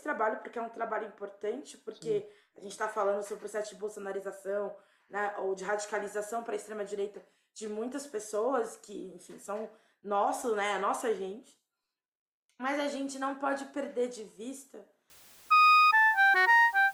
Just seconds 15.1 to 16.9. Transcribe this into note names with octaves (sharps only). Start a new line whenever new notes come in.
D#6
A5
G5
F#4
A#5
G5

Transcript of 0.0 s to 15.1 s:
trabalho, porque é um trabalho importante, porque Sim. a gente está falando sobre o processo de bolsonarização, né, ou de radicalização para a extrema-direita de muitas pessoas que, enfim, são nosso, né, a nossa gente. Mas a gente não pode perder de vista